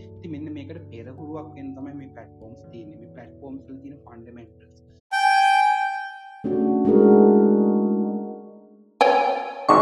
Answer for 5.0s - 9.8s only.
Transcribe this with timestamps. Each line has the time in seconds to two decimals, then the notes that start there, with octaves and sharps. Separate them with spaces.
5.12 G5 G#5
6.44 A3 C#4 D4 F#4
6.85 G#3 D4 E4 F#4 G#4 A#4
9.01 C#5 G5 G#5
9.69 G#1 G#2 D4 C#6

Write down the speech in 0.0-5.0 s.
ති මෙන්න මේකට පෙරහුරුවක් වෙන තමයි මේ පලටෆෝම්ස් තියන මේ පලටෆෝම්ස් තින ෆන්ඩමෙන්ටස්